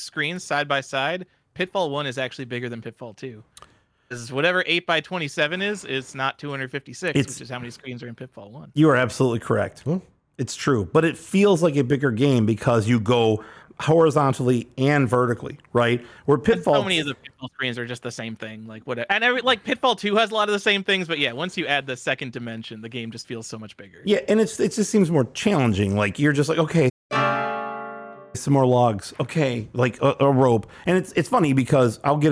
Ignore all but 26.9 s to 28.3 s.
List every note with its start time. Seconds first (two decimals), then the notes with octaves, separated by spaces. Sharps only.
27.11 C#3 G3 A3 D5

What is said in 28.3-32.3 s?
some more logs, okay, like a, a rope, and it's it's funny because I'll get